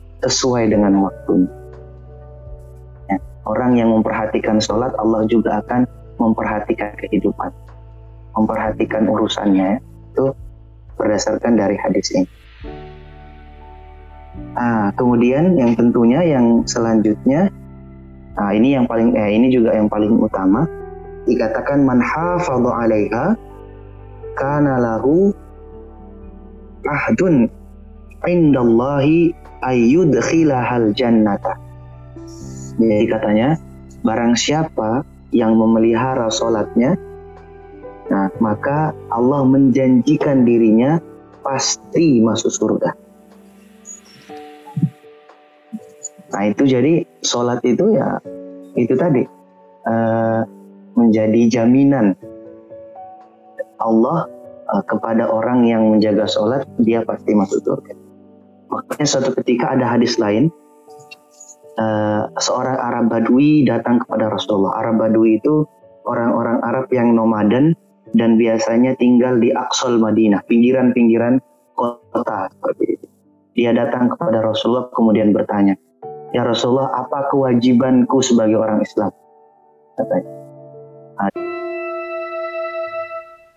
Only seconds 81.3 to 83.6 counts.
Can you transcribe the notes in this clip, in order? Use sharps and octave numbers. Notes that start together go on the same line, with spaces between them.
F4 E5